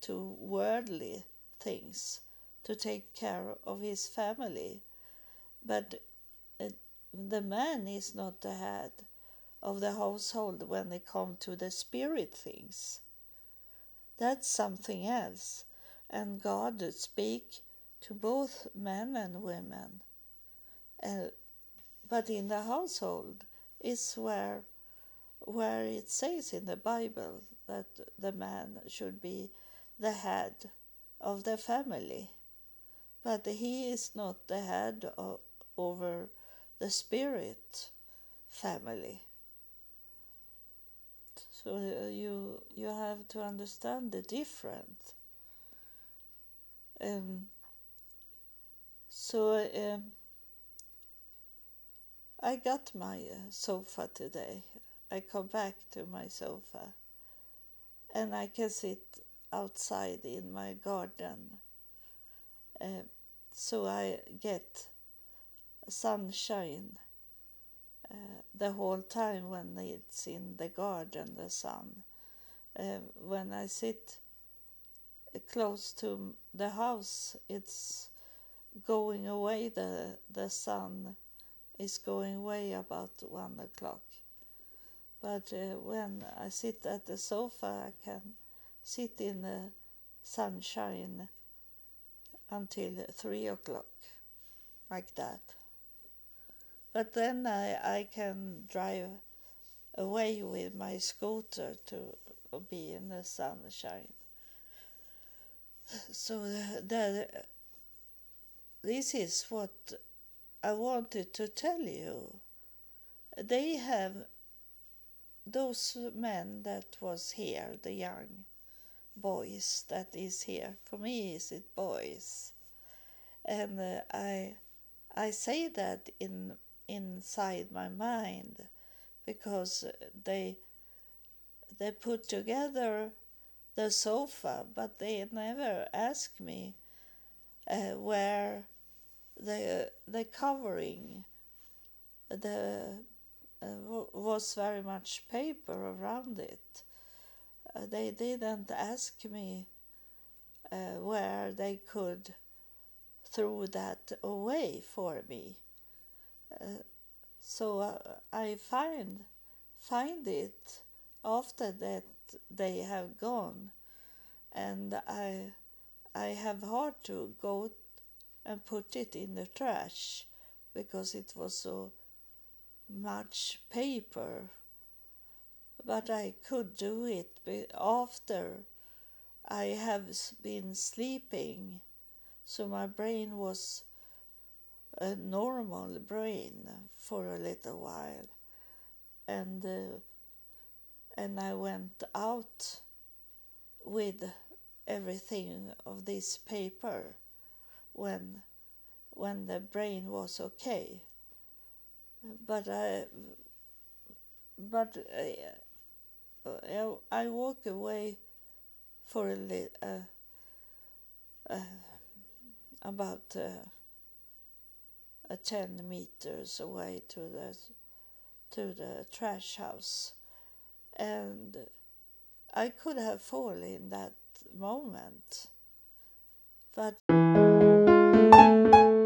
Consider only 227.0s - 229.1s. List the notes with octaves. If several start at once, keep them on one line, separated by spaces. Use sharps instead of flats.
E3
G#3
G#3
F4
A3
A5
A3 G#5
A3
G#5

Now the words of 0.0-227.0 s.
to worldly things to take care of his family, but uh, the man is not the head of the household when it comes to the spirit things that's something else. And God speak to both men and women. Uh, but in the household is where where it says in the Bible that the man should be the head of the family. But he is not the head of, over the spirit family. So uh, you you have to understand the difference. Um, so um, I got my sofa today. I come back to my sofa and I can sit outside in my garden. Uh, so I get sunshine uh, the whole time when it's in the garden, the sun. Uh, when I sit close to the house, it's going away, the, the sun is going away about one o'clock. But uh, when I sit at the sofa, I can sit in the sunshine until three o'clock, like that. But then I, I can drive away with my scooter to be in the sunshine. So the, this is what I wanted to tell you. They have those men that was here, the young boys that is here. For me, is it boys? And uh, I, I say that in inside my mind because they they put together the sofa, but they never ask me uh, where the the covering the uh, was very much paper around it. Uh, they didn't ask me uh, where they could throw that away for me. Uh, so uh, I find find it after that they have gone, and I I have hard to go and put it in the trash because it was so much paper. But I could do it after I have been sleeping, so my brain was a normal brain for a little while, and uh, and I went out with everything of this paper when when the brain was okay but I but uh, uh, I walk away for a uh, uh, about uh, 10 meters away to the to the trash house. And I could have fallen in that moment. But